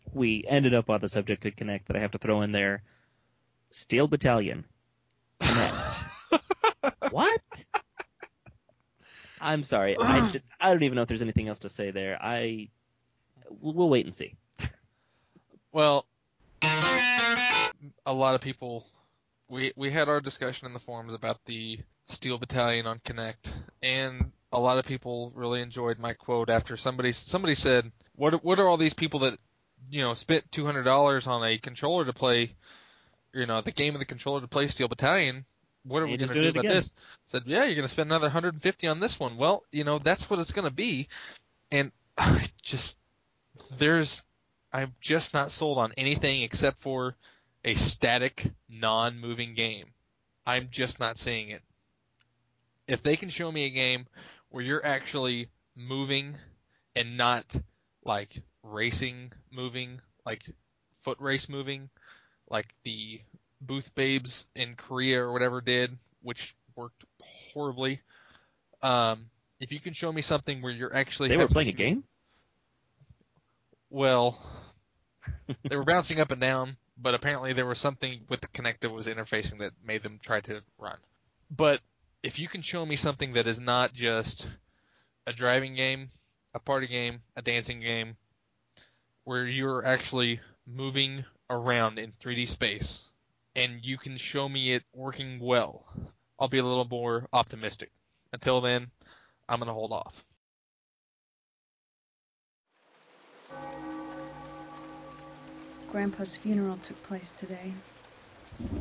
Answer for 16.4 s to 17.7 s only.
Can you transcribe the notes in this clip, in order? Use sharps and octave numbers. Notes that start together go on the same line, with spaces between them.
D#3
F3 C4
B3
A#3
B3
A4 B4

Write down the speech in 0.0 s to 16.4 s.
we ended up on the subject of Kinect that I have to throw in there: Steel Battalion. Kinect. what? I'm sorry. I, just, I don't even know if there's anything else to say there. I we'll wait and see. Well,